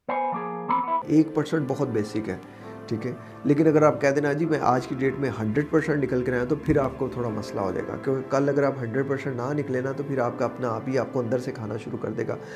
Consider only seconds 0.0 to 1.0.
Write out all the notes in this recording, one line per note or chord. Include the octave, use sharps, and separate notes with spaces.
B3 C5 G#5
F3 A#3 G#4
E2 A#3 C4 B5
B3 E4